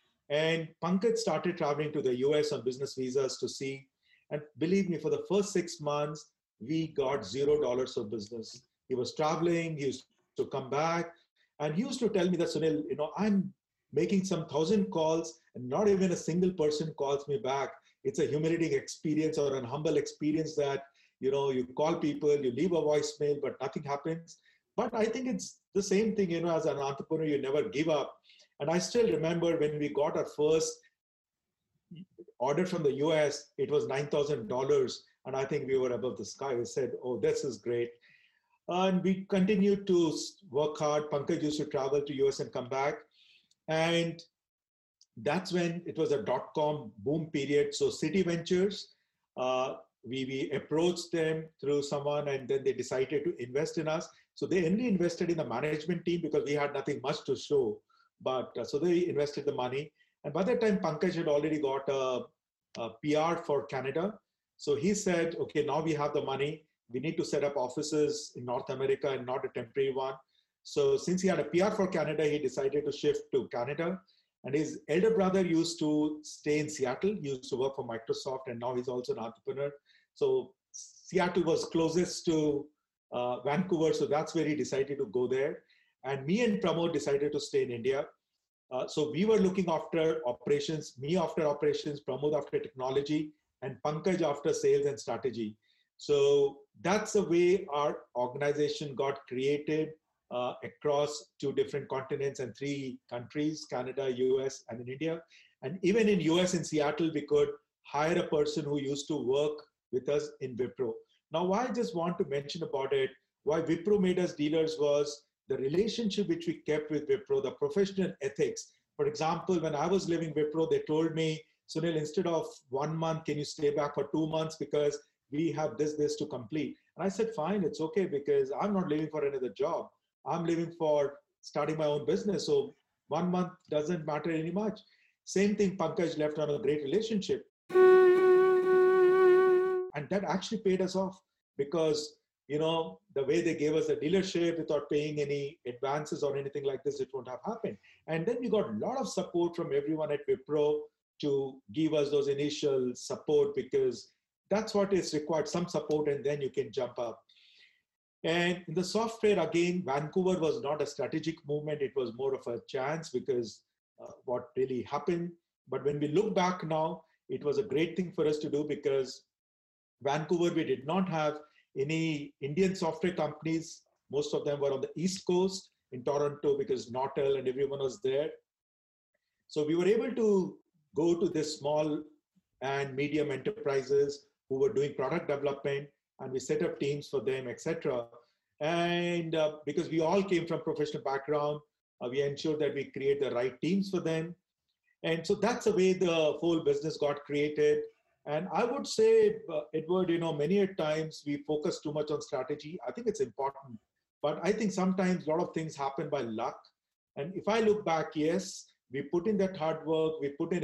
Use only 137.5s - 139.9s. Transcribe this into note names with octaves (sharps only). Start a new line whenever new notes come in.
F#4
F#4
F#4